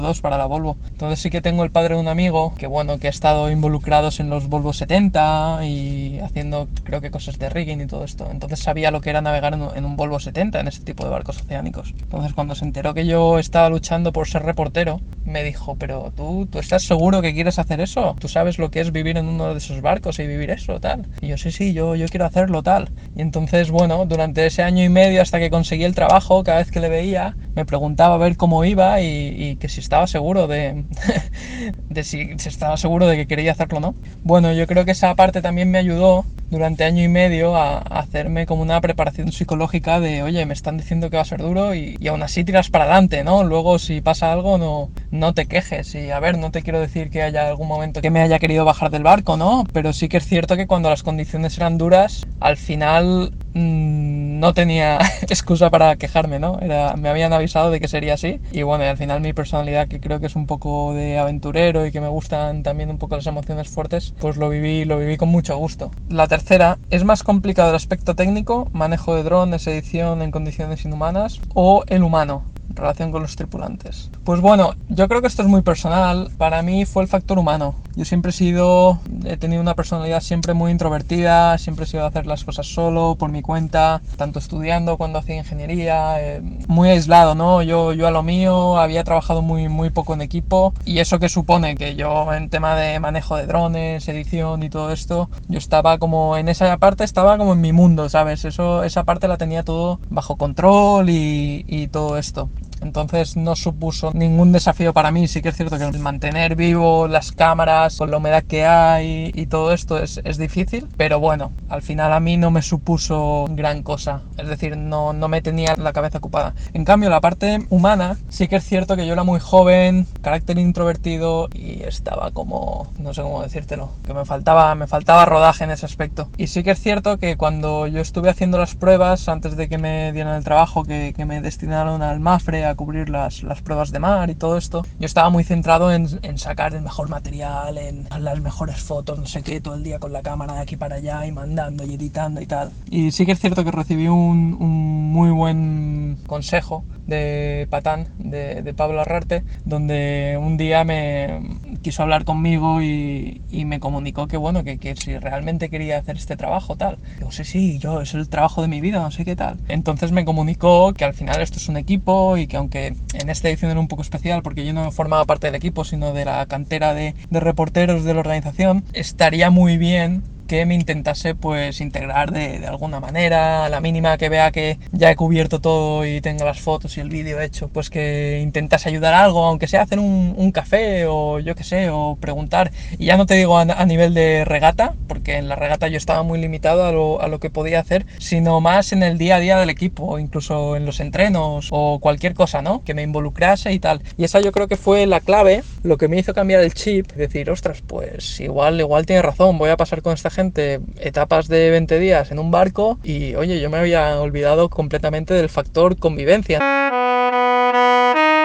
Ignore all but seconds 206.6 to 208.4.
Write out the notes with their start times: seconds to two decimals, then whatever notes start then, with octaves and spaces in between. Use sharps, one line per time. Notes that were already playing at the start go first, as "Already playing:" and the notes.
Already playing: C#4
206.90 B3
207.31 B3
207.73 B3
208.14 D#4